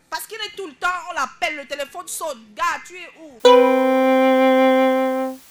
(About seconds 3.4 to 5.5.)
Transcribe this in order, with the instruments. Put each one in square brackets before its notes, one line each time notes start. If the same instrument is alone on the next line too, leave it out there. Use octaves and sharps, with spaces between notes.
[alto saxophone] C4 [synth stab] B4